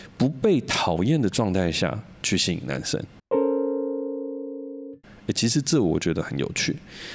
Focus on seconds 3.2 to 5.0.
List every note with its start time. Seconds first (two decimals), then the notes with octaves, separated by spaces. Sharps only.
3.31 C#4 A4 A#4 C5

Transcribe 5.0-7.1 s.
诶，其实这我觉得很有趣。